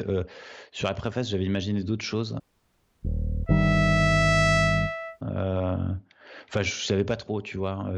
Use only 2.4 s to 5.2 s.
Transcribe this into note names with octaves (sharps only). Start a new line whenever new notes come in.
D#1
G1 D#3 G3 E5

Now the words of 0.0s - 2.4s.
Euh, sur la préface, j'avais imaginé d'autres choses.